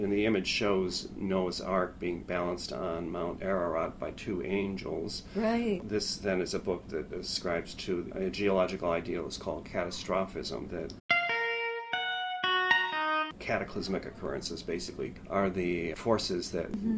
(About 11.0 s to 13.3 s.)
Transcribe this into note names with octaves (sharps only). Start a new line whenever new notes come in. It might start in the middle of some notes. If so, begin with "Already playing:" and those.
F5
A#4
F#5
F#4
A#5
D#4